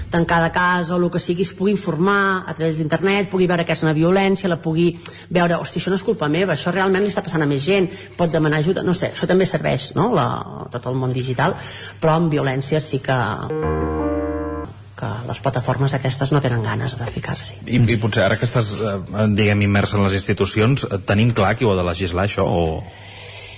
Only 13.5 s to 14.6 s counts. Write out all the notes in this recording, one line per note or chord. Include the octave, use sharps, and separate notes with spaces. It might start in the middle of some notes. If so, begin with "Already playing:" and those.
Already playing: D#3
D#2
D#3
D4